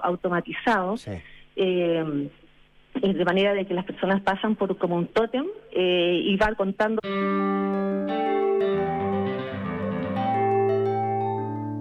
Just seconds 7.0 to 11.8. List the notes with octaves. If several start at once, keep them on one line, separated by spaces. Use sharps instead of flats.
G3 D5
D4
G5
G4
D5
D4
A3 G5
G4
G4
G3 E5
E2
G5
E2
G2 G4
G2 C5
C3
C4
C3
G2 E5
E2 A4
G2 C5
E2
C4
G2
A2 G5
G4
G4
E5
G5
G4
A5
D4
D4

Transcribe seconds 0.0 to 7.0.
automatizado. Eh, de manera de que las personas pasan por como un tótem eh, y va contando